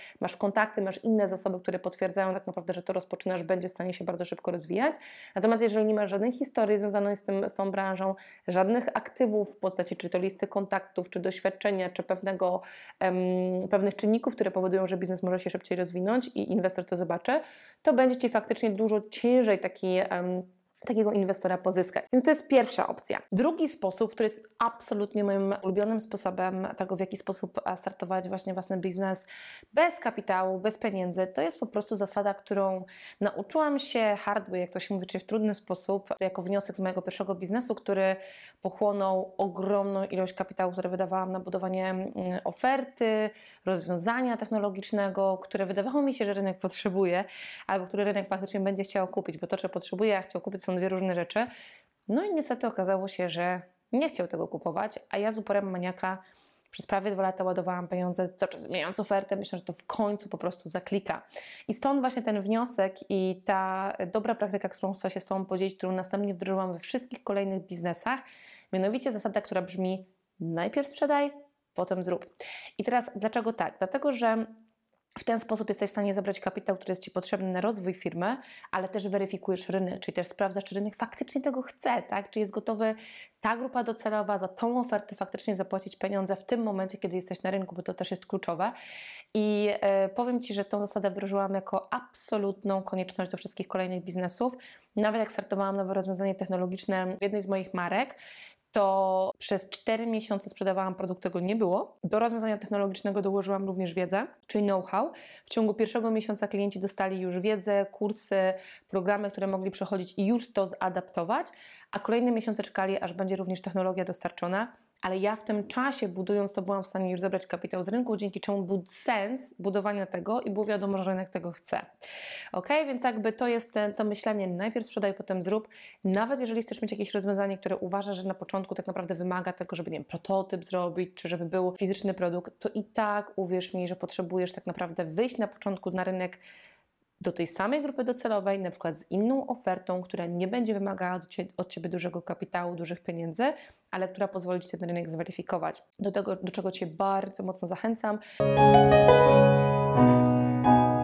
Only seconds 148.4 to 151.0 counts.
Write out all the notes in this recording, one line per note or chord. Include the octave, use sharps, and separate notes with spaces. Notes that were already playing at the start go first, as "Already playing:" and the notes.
Already playing: C#3 G#3 C#4 C#5 D#5
C#3 G#3 C#4 G#5
F#5
D#5
B4
C#3 G#3 C#4
B2 B3 D#4
B2 B3 D#4 G#5